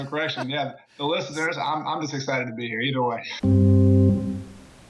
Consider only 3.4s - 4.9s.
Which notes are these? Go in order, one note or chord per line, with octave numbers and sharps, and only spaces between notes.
G2 G3 C4